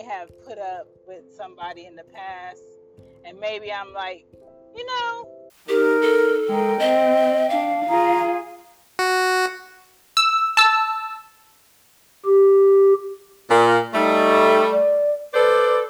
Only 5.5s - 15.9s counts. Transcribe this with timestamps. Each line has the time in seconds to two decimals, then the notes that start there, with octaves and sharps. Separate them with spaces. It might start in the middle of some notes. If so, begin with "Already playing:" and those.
5.69 D#4 G4 A#4
6.01 A4
6.49 G#3 A#4 G5
6.79 C4 D#5
7.50 D4 F5
7.89 F4 G#4 A#5
8.99 F#4
10.17 E6
10.57 A5 E6
12.26 G4
13.49 A#2
13.94 G3 A3 D#4
14.72 D5
15.33 A4 B4 C5 D5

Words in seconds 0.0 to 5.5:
have put up with somebody in the past. And maybe I'm like, you know,